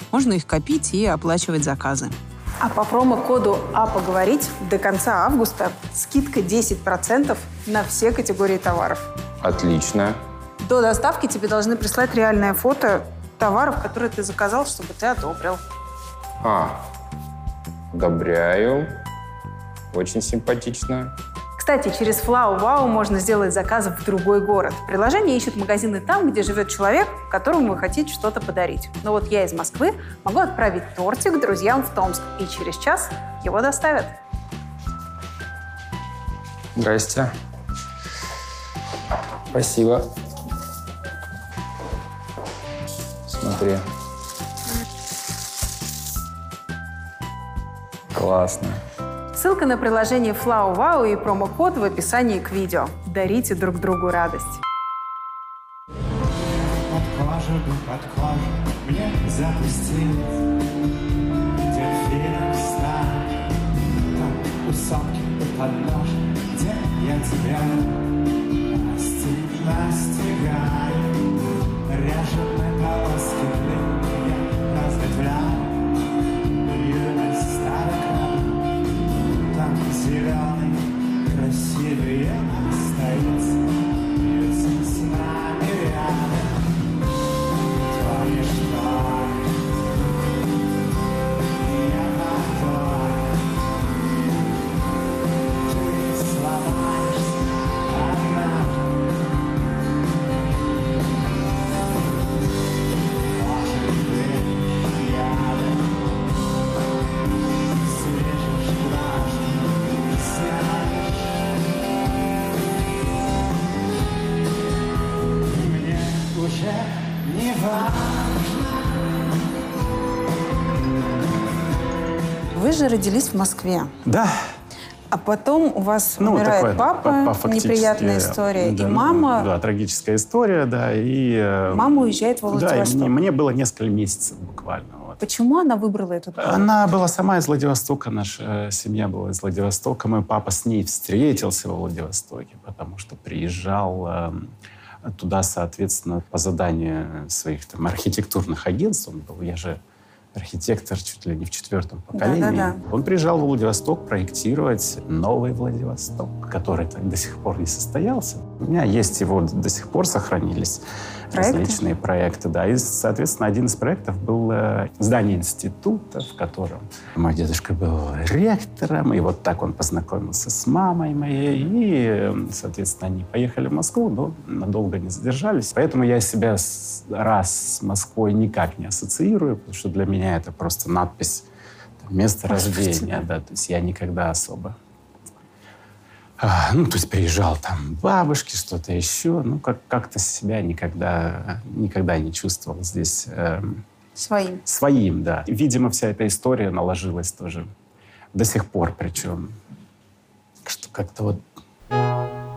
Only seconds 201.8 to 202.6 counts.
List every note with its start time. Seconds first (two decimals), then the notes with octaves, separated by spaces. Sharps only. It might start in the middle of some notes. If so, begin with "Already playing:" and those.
201.91 B2 G#4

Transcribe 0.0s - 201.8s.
Можно их копить и оплачивать заказы. А по промокоду «А поговорить» до конца августа скидка 10% на все категории товаров. Отлично. До доставки тебе должны прислать реальное фото товаров, которые ты заказал, чтобы ты одобрил. А, одобряю. Очень симпатично. Кстати, через Флау Вау можно сделать заказ в другой город. Приложение ищет магазины там, где живет человек, которому вы хотите что-то подарить. Но вот я из Москвы могу отправить тортик друзьям в Томск, и через час его доставят. Здрасте. Спасибо. Смотри. Классно. Ссылка на приложение Флау Вау и промокод в описании к видео. Дарите друг другу радость. Кожу кожу мне запустить Дельфином стать Там у сопки у подножья Где я тебя настиг, настигаю Режет на же родились в Москве. Да. А потом у вас Ну, умирает такое, папа, по- неприятная история. да, и мама, Да, трагическая история, да. И, э, мама уезжает в Да, Владивосток. мне, мне было несколько месяцев буквально. вот. Почему она выбрала этот город? Она была сама из Владивостока, наша э, семья была из Владивостока. Мой папа с ней встретился во Владивостоке, потому что приезжал э, туда, соответственно, по заданию своих там, архитектурных агентств. Он был, я же архитектор чуть ли не в четвертом поколении. Да-да-да. Он приезжал в Владивосток проектировать новый Владивосток, который до сих пор не состоялся. У меня есть его до сих пор сохранились Проекты? различные проекты. Да. И, соответственно, один из проектов был э, здание института, в котором мой дедушка был ректором, и вот так он познакомился с мамой моей, и, э, соответственно, они поехали в Москву, но надолго не задержались. Поэтому я себя раз с Москвой никак не ассоциирую, потому что для меня это просто надпись место рождения, да, то есть я никогда особо ну, то есть приезжал там бабушки, что-то еще. Ну, как- как-то себя никогда, никогда не чувствовал здесь эм, Своим. своим, да. Видимо, вся эта история наложилась тоже до сих пор, причем что как-то вот...